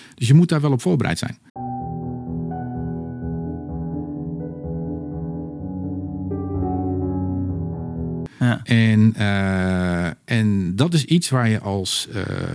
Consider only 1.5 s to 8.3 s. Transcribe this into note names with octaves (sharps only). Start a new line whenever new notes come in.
B2 G5
E2
B2
E2
B2 F#5
E2
B2
E2
D3
E2
D3
E2
D3 B4
E2
D3
E2
D3
F#2
D3
F#2
D3 G4
F#2
F#4
D3
F#2
B2
E2
B2
E2